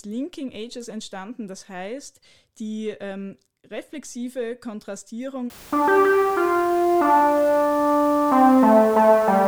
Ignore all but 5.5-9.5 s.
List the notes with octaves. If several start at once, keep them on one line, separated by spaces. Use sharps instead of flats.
D4
G4
G4
F4
D4
C4
A3
A3
G3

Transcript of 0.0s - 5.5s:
Linking Ages entstanden. Das heißt, die ähm, reflexive Kontrastierung